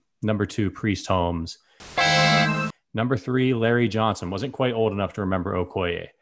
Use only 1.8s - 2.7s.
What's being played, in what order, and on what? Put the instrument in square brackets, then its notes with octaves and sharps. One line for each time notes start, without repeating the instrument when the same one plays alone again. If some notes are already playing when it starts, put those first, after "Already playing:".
[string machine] D#3 G#3 A3 [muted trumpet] E4 [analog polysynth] C5 E6 [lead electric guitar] F5 G5